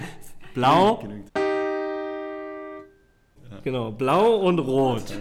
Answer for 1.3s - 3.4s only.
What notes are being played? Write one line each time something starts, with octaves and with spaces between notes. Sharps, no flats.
D#4 G4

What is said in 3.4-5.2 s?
genau, blau und rot.